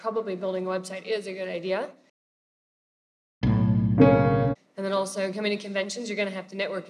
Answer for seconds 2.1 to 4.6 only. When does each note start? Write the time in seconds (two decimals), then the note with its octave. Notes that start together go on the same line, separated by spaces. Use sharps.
3.43 B1 A2
3.98 C#3 A#3 C#4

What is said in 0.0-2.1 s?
Probably building a website is a good idea.